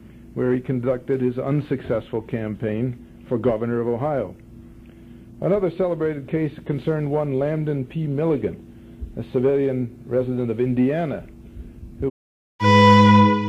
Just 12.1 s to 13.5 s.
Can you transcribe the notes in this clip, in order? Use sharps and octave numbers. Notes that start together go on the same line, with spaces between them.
G#2 B4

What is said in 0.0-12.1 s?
where he conducted his unsuccessful campaign for governor of Ohio. Another celebrated case concerned one Lambden P. Milligan, a civilian resident of Indiana who